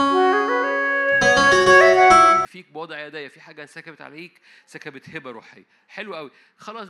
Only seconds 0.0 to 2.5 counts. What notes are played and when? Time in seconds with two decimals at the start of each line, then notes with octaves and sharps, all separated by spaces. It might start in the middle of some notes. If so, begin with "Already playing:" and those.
Already playing: C#4
0.11 F#4
0.33 G#4
0.49 B4
0.63 C#5
1.22 B3
1.37 C#4
1.52 F#4
1.66 F#4 C#5
1.81 E5
1.96 F#5
2.10 E4